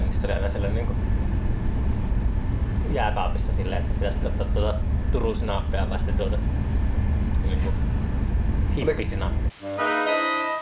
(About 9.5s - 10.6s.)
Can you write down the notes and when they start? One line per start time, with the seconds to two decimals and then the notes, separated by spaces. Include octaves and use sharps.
9.60 G2
9.78 A#3 D#4 G#4 B4 D#5 E5
10.06 D4 E4 C5 D#5